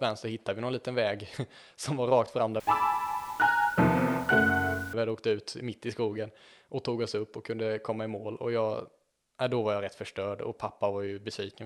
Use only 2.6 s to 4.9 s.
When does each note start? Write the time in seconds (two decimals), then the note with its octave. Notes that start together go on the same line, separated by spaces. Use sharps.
2.67 G#5 A5 B5 D6 E6
3.40 G#5 A#5 F6 F#6
3.77 E2 C3 D#3 F3 C4
4.29 F#1 A3 F#5 F#6